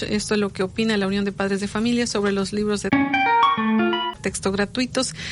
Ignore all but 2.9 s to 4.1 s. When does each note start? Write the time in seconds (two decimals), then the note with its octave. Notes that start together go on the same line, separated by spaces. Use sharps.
2.93 C#4
3.14 G5
3.26 A#4
3.43 C#6
3.58 A3
3.79 F4
3.93 B5